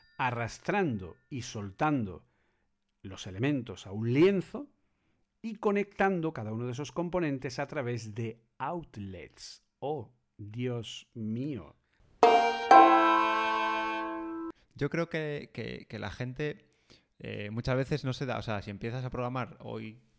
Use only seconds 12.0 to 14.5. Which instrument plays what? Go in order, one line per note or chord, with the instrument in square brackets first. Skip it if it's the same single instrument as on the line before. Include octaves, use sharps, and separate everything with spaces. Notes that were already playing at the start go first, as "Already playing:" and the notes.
[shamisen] A#3 [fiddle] A#4 G5
[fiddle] A3 [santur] E4 C5 [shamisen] G5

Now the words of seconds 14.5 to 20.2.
Yo creo que, la gente eh, muchas veces no se da, o sea, si empiezas a programar hoy